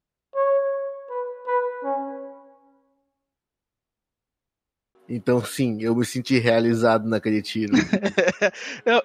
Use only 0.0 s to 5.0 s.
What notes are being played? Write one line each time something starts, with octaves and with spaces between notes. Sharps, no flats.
C#5
B4
B4
C#4